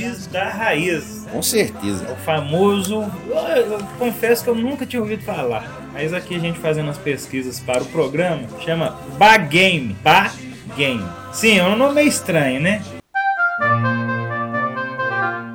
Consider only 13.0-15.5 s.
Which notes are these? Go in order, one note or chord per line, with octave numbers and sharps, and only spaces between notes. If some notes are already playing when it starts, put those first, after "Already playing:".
G5
F5
A#2 D5
C5
A#2 C5
D5
C3 D5
C5
A#2 C5
G4
F4